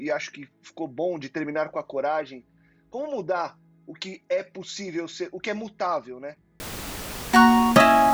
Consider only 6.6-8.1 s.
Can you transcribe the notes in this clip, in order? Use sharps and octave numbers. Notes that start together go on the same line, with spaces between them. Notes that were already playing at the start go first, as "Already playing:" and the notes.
A#3 F#4 A#5 C#6 F#6
C#4 D#4 E4 D#5 E5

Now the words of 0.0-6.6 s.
e acho que ficou bom de terminar com a coragem. Como mudar o que é possível ser, o que é mutável, né?